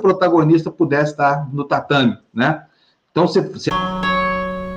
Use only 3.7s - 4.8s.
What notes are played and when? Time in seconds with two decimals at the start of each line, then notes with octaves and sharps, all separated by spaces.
3.71 F#3
4.03 C#5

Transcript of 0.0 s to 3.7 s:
protagonista pudesse estar no tatame, né? Então, você,